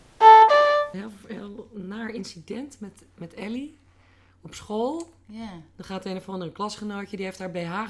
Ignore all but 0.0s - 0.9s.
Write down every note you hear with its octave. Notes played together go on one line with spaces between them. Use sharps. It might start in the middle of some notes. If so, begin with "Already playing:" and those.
A4
D5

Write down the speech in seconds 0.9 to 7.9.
heel, heel naar incident met, met Ellie op school. Ja, Dan gaat een of andere klasgenootje, die heeft haar BH